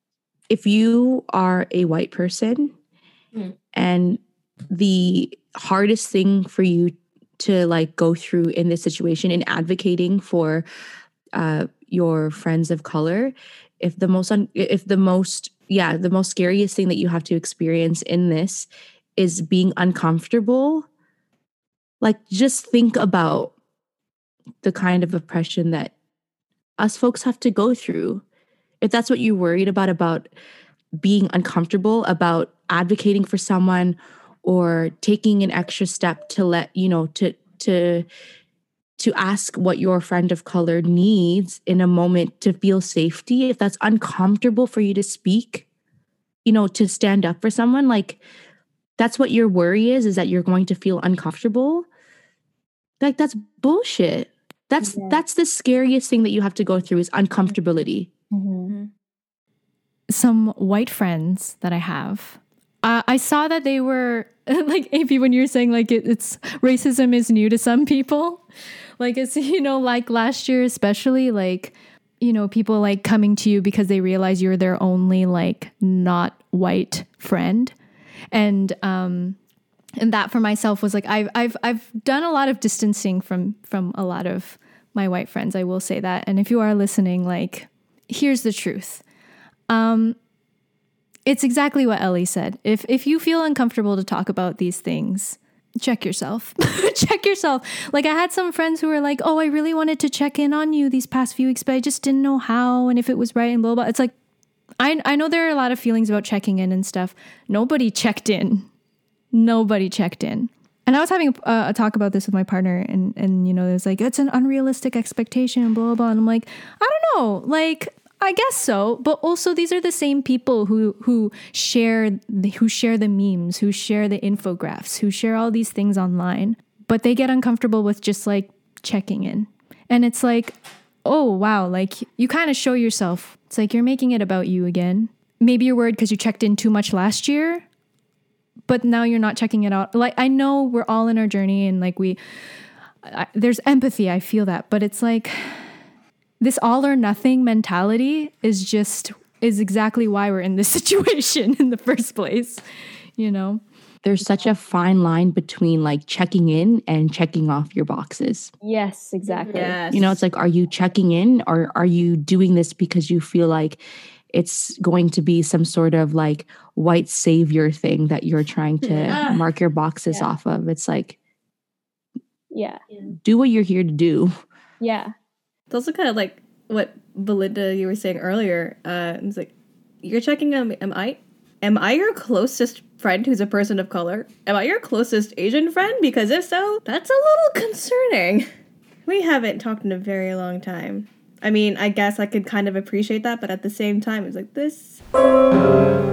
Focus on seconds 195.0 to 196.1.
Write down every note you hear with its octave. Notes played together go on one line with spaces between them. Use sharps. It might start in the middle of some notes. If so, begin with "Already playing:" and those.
C4 C5 C#5 E5
G2 C#3 G3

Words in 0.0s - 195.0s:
if you are a white person Mm. and the hardest thing for you to like go through in this situation in advocating for uh, your friends of color if the most un- if the most yeah the most scariest thing that you have to experience in this is being uncomfortable like just think about the kind of oppression that us folks have to go through. If that's what you're worried about about being uncomfortable about advocating for someone or taking an extra step to let you know to to to ask what your friend of color needs in a moment to feel safety if that's uncomfortable for you to speak you know to stand up for someone like that's what your worry is is that you're going to feel uncomfortable like that's bullshit that's Yeah. that's the scariest thing that you have to go through is uncomfortability some white friends that I have. Uh, I saw that they were like AP when you're saying like it, it's racism is new to some people. Like it's you know like last year especially like you know people like coming to you because they realize you're their only like not white friend, and um and that for myself was like I've I've I've done a lot of distancing from from a lot of my white friends. I will say that. And if you are listening, like here's the truth Um, it's exactly what Ellie said. If if you feel uncomfortable to talk about these things, check yourself. check yourself. Like I had some friends who were like, "Oh, I really wanted to check in on you these past few weeks, but I just didn't know how and if it was right and blah blah." It's like I I know there are a lot of feelings about checking in and stuff. Nobody checked in. Nobody checked in. And I was having a, a talk about this with my partner, and and you know, it was like it's an unrealistic expectation, and blah blah blah. And I'm like, I don't know, like I guess so, but also these are the same people who who share the, who share the memes, who share the infographics, who share all these things online, but they get uncomfortable with just like checking in. And it's like, "Oh, wow, like you kind of show yourself. It's like you're making it about you again. Maybe you're worried because you checked in too much last year, but now you're not checking it out. Like I know we're all in our journey and like we I, there's empathy, I feel that, but it's like this all or nothing mentality is just is exactly why we're in this situation in the first place you know there's such a fine line between like checking in and checking off your boxes yes exactly Yes. You know, it's like, are you checking in or are you doing this because you feel like it's going to be some sort of like white savior thing that you're trying to Yeah. mark your boxes off of? It's like, yeah. do what you're here to do. Yeah. It's also kind of like what Belinda you were saying earlier. Uh, it's like you're checking um, am I am I your closest friend who's a person of color? Am I your closest Asian friend? Because if so, that's a little concerning. We haven't talked in a very long time. I mean, I guess I could kind of appreciate that, but at the same time, it's like this.